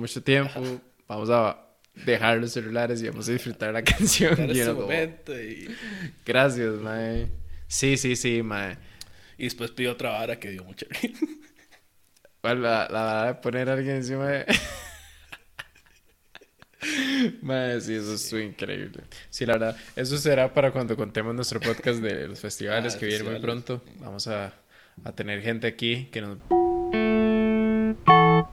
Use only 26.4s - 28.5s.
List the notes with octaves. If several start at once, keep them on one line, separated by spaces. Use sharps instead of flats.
F4 F#5
A3
E3 A4 F#5 C#6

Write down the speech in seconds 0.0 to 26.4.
mucho tiempo. Vamos a dejar los celulares y vamos a disfrutar la canción. Como, momento y... Gracias, mae. Sí, sí, sí, mae. Y después pidió otra vara que dio mucha risa. ¿Cuál la, la de poner a alguien encima de... Mae, sí, eso estuvo increíble. Sí, la verdad, eso será para cuando contemos nuestro podcast de los festivales Ah, que vienen muy pronto. Vamos a, a tener gente aquí que nos